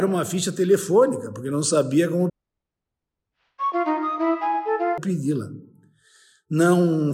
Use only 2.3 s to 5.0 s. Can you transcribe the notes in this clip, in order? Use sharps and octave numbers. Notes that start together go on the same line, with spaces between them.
C#6
F4
D#4
D#6
E4
G#5
A4
F4